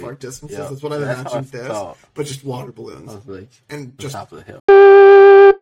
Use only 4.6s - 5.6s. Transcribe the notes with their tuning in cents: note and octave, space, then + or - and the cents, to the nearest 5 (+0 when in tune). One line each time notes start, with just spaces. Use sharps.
G4 +15